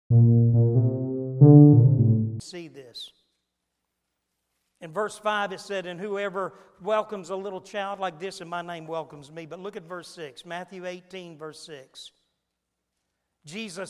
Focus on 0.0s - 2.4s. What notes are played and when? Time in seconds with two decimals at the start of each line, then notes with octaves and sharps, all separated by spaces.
0.10 A#2
0.54 A#2
0.75 C3
1.41 D3
1.73 A#2
1.84 C3
1.98 A2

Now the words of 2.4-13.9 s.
see this. In verse 5, it said, And whoever welcomes a little child like this, in my name welcomes me. But look at verse 6, Matthew 18, verse 6. Jesus